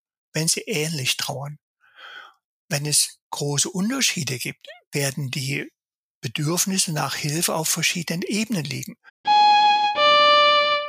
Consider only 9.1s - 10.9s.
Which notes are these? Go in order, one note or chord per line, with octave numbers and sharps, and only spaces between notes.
G#5
D5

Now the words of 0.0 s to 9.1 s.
wenn sie ähnlich trauern. Wenn es große Unterschiede gibt, werden die Bedürfnisse nach Hilfe auf verschiedenen Ebenen liegen.